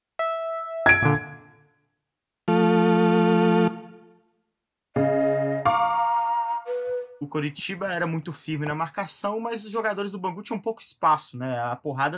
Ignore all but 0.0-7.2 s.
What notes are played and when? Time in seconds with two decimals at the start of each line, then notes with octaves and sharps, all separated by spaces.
0.19 E5
0.86 G#6 D7
1.02 A#2 D3
2.48 F3 A3
4.96 C#3 D#5
5.65 F5 A#5 C#6 D6
6.66 B4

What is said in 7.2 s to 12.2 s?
o Coritiba era muito firme na marcação, mas os jogadores do Bangu tinham pouco espaço, né? A porrada